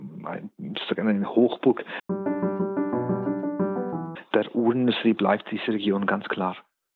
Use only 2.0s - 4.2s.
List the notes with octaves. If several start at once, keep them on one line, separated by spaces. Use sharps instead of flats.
G3
D4
G3
G3
D4
B2
G3
D4
D4
G3
B3
E3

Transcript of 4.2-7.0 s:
der Uhrenindustrie, bleibt diese Region ganz klar.